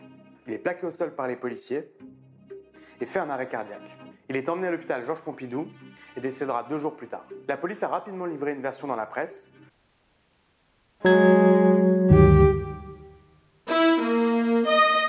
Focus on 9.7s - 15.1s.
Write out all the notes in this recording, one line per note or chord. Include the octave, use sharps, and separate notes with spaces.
F#3 G#3 G#6
D2 G2 D#3 G4
E4
A#3
D#5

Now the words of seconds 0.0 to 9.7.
il est plaqué au sol par les policiers et fait un arrêt cardiaque. Il est emmené à l'hôpital Georges Pompidou et décédera deux jours plus tard. La police a rapidement livré une version dans la presse